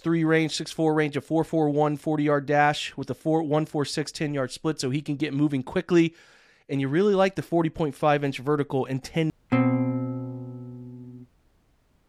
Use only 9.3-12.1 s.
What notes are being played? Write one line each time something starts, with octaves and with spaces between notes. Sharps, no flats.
B2 C4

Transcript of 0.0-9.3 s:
three range, six four range, a 4.41 40 yard dash with a 4 1.46 10 yard split, so he can get moving quickly. And you really like the 40.5 inch vertical and 10